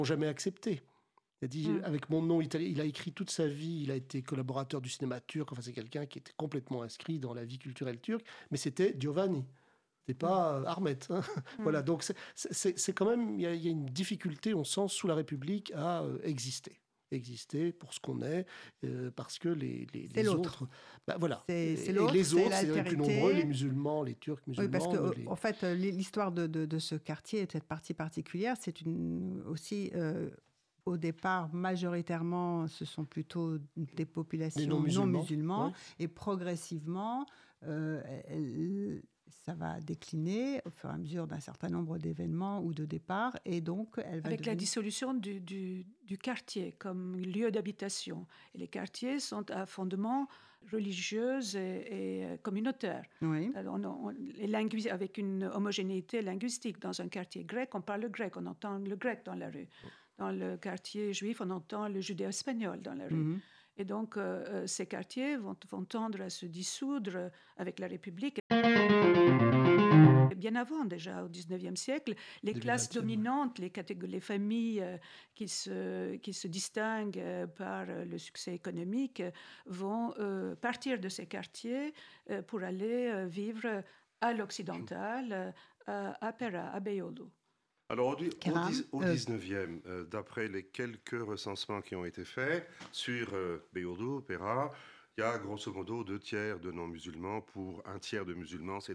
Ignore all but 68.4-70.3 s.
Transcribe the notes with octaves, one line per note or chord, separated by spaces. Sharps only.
A#3
A#3
G#3
G#3
F3
F3
C3
A#2
C3
F3
G#3
D#3
C3